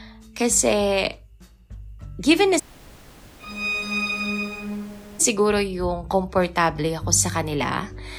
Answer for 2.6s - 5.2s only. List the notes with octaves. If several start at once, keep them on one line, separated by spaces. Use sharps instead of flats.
G#3 D#6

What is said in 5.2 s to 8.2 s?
siguro yung komportable ako sa kanila,